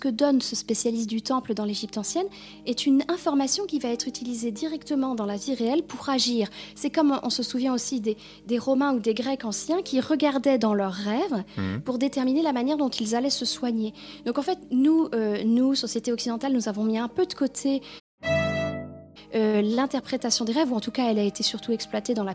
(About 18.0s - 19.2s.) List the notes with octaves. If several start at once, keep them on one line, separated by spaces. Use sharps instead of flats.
F2 D3 G3 B3 E5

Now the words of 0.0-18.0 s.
que donne ce spécialiste du temple dans l'Égypte ancienne est une information qui va être utilisée directement dans la vie réelle pour agir. C'est comme on se souvient aussi des, des Romains ou des Grecs anciens qui regardaient dans leurs rêves mhm. pour déterminer la manière dont ils allaient se soigner. Donc en fait, nous, euh, nous, société occidentale, nous avons mis un peu de côté